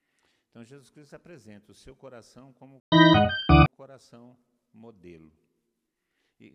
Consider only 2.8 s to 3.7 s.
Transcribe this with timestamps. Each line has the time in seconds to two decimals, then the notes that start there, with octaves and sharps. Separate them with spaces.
2.92 E3 D#4 B5 G6 A#6
3.14 G#2 D#5 F#5
3.29 G6
3.49 D2 D3 E3 F#5 D6 D#6